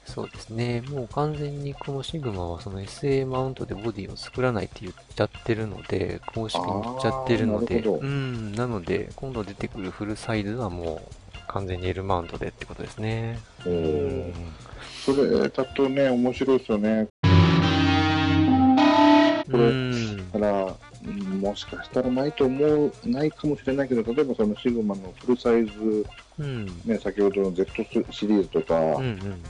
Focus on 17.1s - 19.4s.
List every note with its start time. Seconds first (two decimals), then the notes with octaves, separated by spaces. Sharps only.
17.24 F#2 E3 F#3
17.62 D#4 G5
18.48 C4
18.78 D4 E4 D#5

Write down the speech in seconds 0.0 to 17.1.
そうですね。もう完全にこのシグマはその SA マウントでボディを作らないって言っちゃってるので、公式に言っちゃってるので、うん。なので、今度出てくるフルサイズはもう完全に L マウントでってことですね。えーそれだとね、面白いですよね。